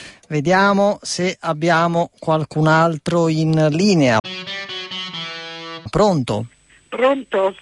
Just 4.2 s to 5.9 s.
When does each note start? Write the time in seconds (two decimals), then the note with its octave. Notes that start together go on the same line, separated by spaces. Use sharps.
4.25 F#3
4.47 G3
4.69 F#3
4.92 F#3
5.14 E3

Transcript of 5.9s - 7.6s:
Pronto? Pronto?